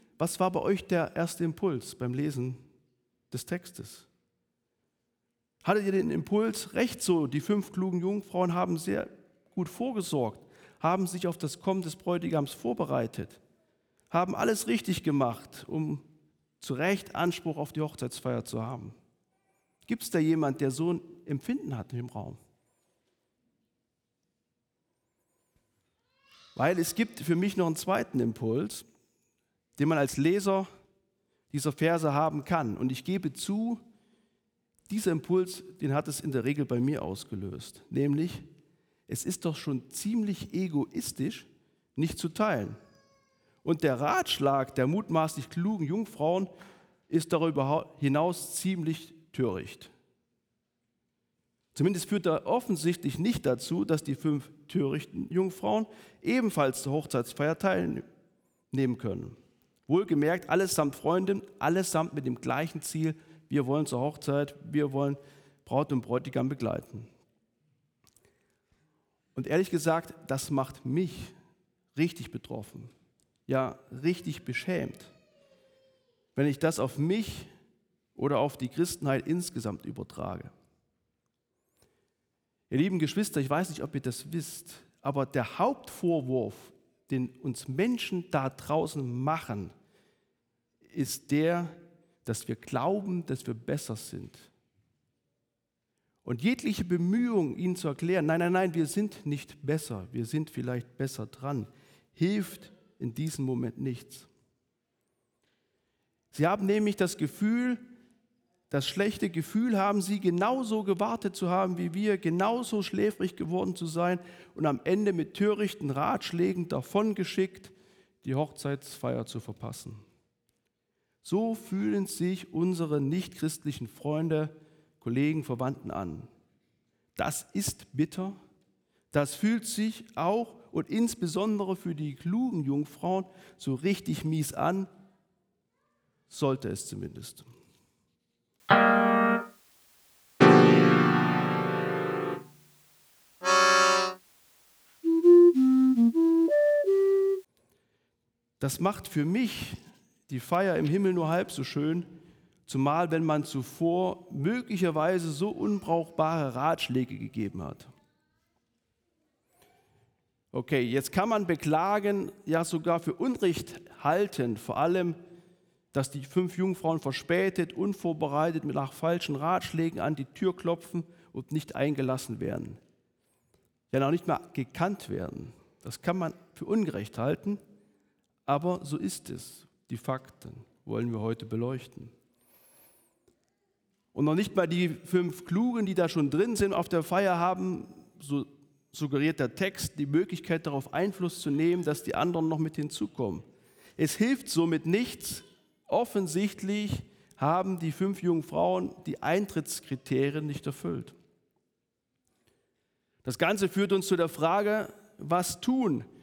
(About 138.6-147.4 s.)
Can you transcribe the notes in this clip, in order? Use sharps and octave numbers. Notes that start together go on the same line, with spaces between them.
G3 G#3 A#3
B2 D3 F3 A#3 F#4 G4
F#3 G3 C#4
E4
F4
C4
A#3
E4
D5
G4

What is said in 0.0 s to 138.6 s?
was war bei euch der erste Impuls beim Lesen des Textes? Hattet ihr den Impuls, recht so, die fünf klugen Jungfrauen haben sehr gut vorgesorgt, haben sich auf das Kommen des Bräutigams vorbereitet, haben alles richtig gemacht, um zu Recht Anspruch auf die Hochzeitsfeier zu haben. Gibt es da jemand, der so ein Empfinden hat im Raum? Weil es gibt für mich noch einen zweiten Impuls, den man als Leser dieser Verse haben kann. Und ich gebe zu, dieser Impuls, den hat es in der Regel bei mir ausgelöst. Nämlich, es ist doch schon ziemlich egoistisch, nicht zu teilen. Und der Ratschlag der mutmaßlich klugen Jungfrauen ist darüber hinaus ziemlich töricht. Zumindest führt er offensichtlich nicht dazu, dass die fünf törichten Jungfrauen ebenfalls zur Hochzeitsfeier teilnehmen können. Wohlgemerkt, allesamt Freundinnen, allesamt mit dem gleichen Ziel, wir wollen zur Hochzeit, wir wollen Braut und Bräutigam begleiten. Und ehrlich gesagt, das macht mich richtig betroffen, ja richtig beschämt, wenn ich das auf mich oder auf die Christenheit insgesamt übertrage. Ihr lieben Geschwister, ich weiß nicht, ob ihr das wisst, aber der Hauptvorwurf, den uns Menschen da draußen machen, ist der, dass wir glauben, dass wir besser sind. Und jegliche Bemühung, ihnen zu erklären, nein, nein, nein, wir sind nicht besser, wir sind vielleicht besser dran, hilft in diesem Moment nichts. Sie haben nämlich das Gefühl, das schlechte Gefühl haben sie, genauso gewartet zu haben wie wir, genauso schläfrig geworden zu sein und am Ende mit törichten Ratschlägen davongeschickt, die Hochzeitsfeier zu verpassen. So fühlen sich unsere nichtchristlichen Freunde, Kollegen, Verwandten an. Das ist bitter. Das fühlt sich auch und insbesondere für die klugen Jungfrauen so richtig mies an, sollte es zumindest.